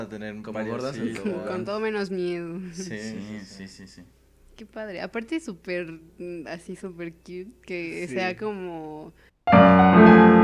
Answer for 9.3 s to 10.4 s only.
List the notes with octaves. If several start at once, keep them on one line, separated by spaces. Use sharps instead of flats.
F5
F#2 D5
F#5
F3 A3
G#5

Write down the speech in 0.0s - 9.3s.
a tener como varias gordas tobogán. Con todo menos miedo. Sí, Sí, sí, sí, sí. Qué padre. Aparte, súper, mm, así, súper cute. Que Sí. sea como